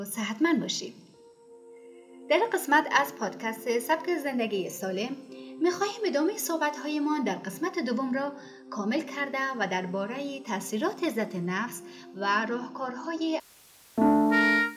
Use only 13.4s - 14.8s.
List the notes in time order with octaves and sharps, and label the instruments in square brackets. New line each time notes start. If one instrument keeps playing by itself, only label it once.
[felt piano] A3 D4
[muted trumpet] A#4